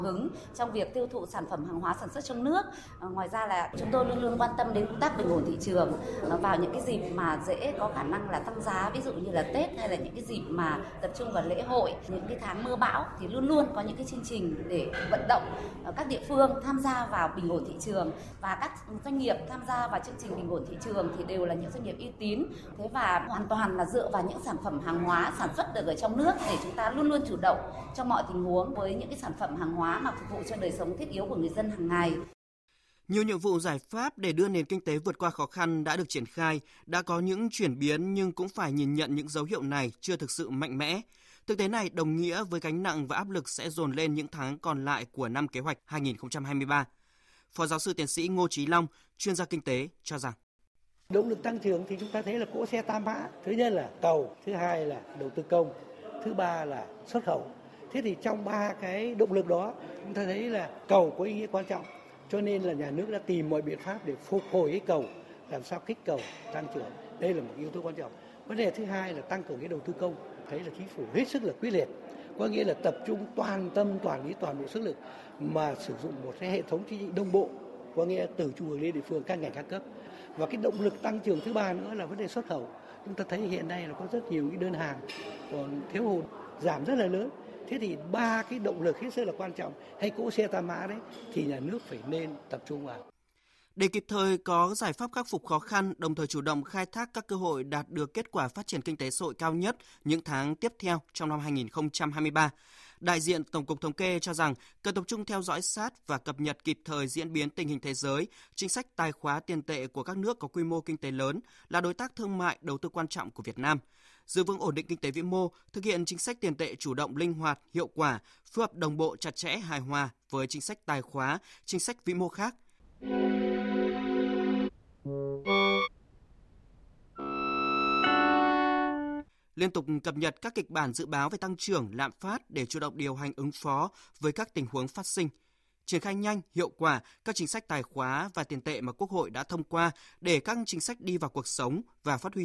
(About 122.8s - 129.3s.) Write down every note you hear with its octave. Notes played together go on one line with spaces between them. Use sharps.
G#3 C4 F#4 B4 F#5
C#3
G3 B4 C#6 D6
C#2 E6
D4 F#4 F#5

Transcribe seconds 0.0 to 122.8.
hứng trong việc tiêu thụ sản phẩm hàng hóa sản xuất trong nước. À, ngoài ra là chúng tôi luôn luôn quan tâm đến công tác bình ổn thị trường à, vào những cái dịp mà dễ có khả năng là tăng giá, ví dụ như là Tết hay là những cái dịp mà tập trung vào lễ hội, những cái tháng mưa bão thì luôn luôn có những cái chương trình để vận động các địa phương tham gia vào bình ổn thị trường và các doanh nghiệp tham gia và chương trình bình ổn thị trường thì đều là những doanh nghiệp uy tín thế và hoàn toàn là dựa vào những sản phẩm hàng hóa sản xuất được ở trong nước để chúng ta luôn luôn chủ động trong mọi tình huống với những cái sản phẩm hàng hóa mà phục vụ cho đời sống thiết yếu của người dân hàng ngày. Nhiều nhiệm vụ giải pháp để đưa nền kinh tế vượt qua khó khăn đã được triển khai, đã có những chuyển biến nhưng cũng phải nhìn nhận những dấu hiệu này chưa thực sự mạnh mẽ. Thực tế này đồng nghĩa với gánh nặng và áp lực sẽ dồn lên những tháng còn lại của năm kế hoạch 2023. Phó giáo sư tiến sĩ Ngô Chí Long, chuyên gia kinh tế cho rằng. Động lực tăng trưởng thì chúng ta thấy là cỗ xe tam mã. Thứ nhất là cầu thứ hai là đầu tư công thứ ba là xuất khẩu. Thế thì trong ba cái động lực đó chúng ta thấy là cầu có ý nghĩa quan trọng. Cho nên là nhà nước đã tìm mọi biện pháp để phục hồi cái cầu làm sao kích cầu tăng trưởng. Đây là một yếu tố quan trọng. Vấn đề thứ hai là tăng cường cái đầu tư công. Thấy là chính phủ hết sức là quyết liệt có nghĩa là tập trung toàn tâm, toàn ý, toàn bộ sức lực mà sử dụng một cái hệ thống chính trị đồng bộ, có nghĩa từ trung ương đến địa phương, các ngành, các cấp. Và cái động lực tăng trưởng thứ ba nữa là vấn đề xuất khẩu. Chúng ta thấy hiện nay là có rất nhiều cái đơn hàng còn thiếu hụt, giảm rất là lớn. Thế thì ba cái động lực hết sức là quan trọng. Hay cỗ xe tam mã đấy, thì nhà nước phải nên tập trung vào để kịp thời có giải pháp khắc phục khó khăn, đồng thời chủ động khai thác các cơ hội đạt được kết quả phát triển kinh tế xã hội cao nhất những tháng tiếp theo trong năm 2023. Đại diện Tổng cục Thống kê cho rằng cần tập trung theo dõi sát và cập nhật kịp thời diễn biến tình hình thế giới, chính sách tài khóa tiền tệ của các nước có quy mô kinh tế lớn là đối tác thương mại đầu tư quan trọng của Việt Nam. Giữ vững ổn định kinh tế vĩ mô, thực hiện chính sách tiền tệ chủ động linh hoạt, hiệu quả, phù hợp đồng bộ chặt chẽ hài hòa với chính sách tài khóa, chính sách vĩ mô khác–